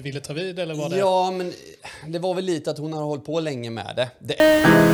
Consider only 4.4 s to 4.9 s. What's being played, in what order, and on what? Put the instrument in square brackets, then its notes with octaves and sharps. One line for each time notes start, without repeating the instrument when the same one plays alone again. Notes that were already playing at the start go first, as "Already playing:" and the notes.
Already playing: [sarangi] D#4
[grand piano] C3 E3 G#3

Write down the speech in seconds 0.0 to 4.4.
ville ta vid? Eller var det... Ja, men det var väl lite att hon har hållit på länge med det. Det